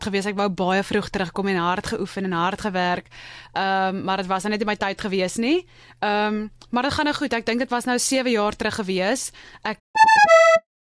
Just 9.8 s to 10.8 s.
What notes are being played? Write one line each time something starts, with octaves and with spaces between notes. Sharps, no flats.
A5
A5
G#5
E5